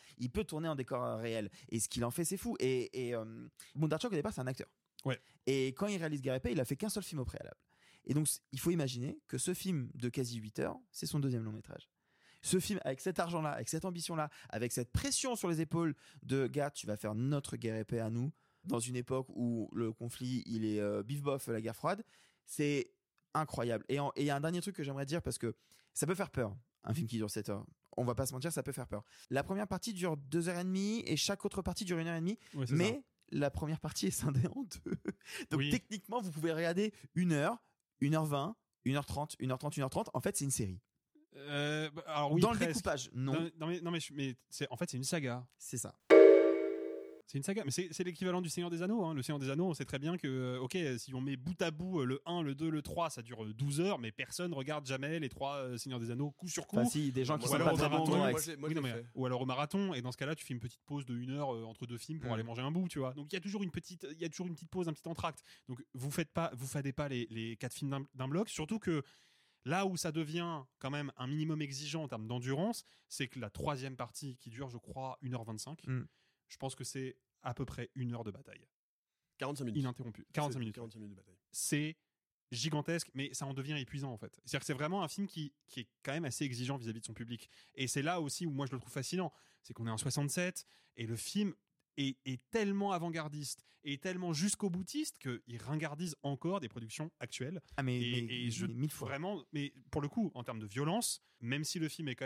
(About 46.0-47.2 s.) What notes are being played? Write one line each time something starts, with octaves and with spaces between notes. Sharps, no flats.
E4 G4 A4 A#4 C#5 D#5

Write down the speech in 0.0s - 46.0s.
Il peut tourner en décor euh, réel. Et ce qu'il en fait, c'est fou. Et, et euh, Bondarchuk, au départ, c'est un acteur. Ouais. Et quand il réalise Gary Pay, il a fait qu'un seul film au préalable. Et donc, il faut imaginer que ce film de quasi 8 heures, c'est son deuxième long métrage. Ce film, avec cet argent-là, avec cette ambition-là, avec cette pression sur les épaules de gars, tu vas faire notre guerre épée à nous, dans une époque où le conflit, il est euh, bif-bof, la guerre froide, c'est incroyable. Et il y a un dernier truc que j'aimerais dire, parce que ça peut faire peur, un film qui dure 7 heures. On va pas se mentir, ça peut faire peur. La première partie dure 2h30 et chaque autre partie dure 1h30. Ouais, mais la première partie est scindée en deux. Donc Oui. techniquement, vous pouvez regarder 1h, 1h20, 1h30, 1h30, 1h30. En fait, c'est une série. Euh, bah, alors oui, Dans le découpage, non. Non, mais, non, mais, mais c'est, en fait, c'est une saga. C'est ça.